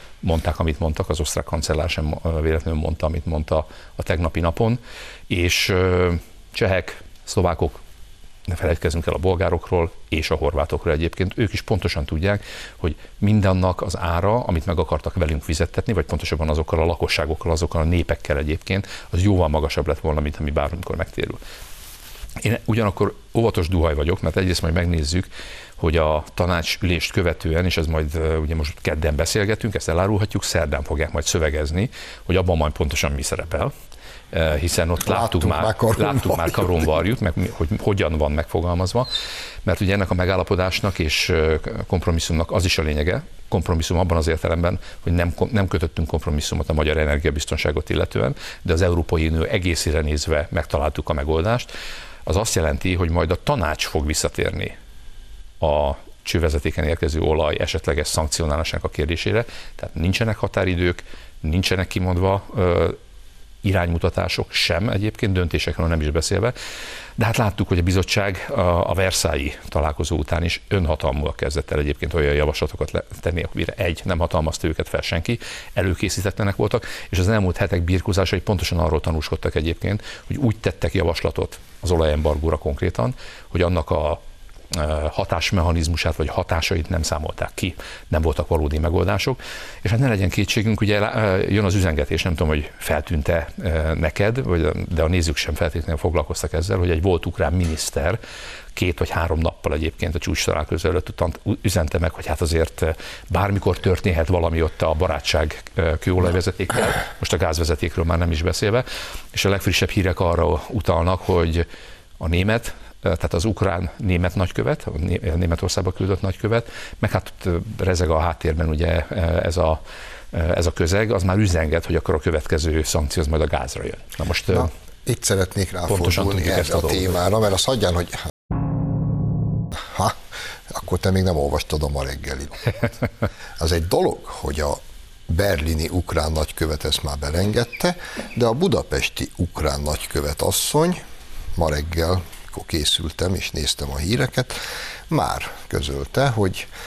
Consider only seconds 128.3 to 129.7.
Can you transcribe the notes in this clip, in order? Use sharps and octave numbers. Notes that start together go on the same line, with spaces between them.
D1 A#1 E3 C#4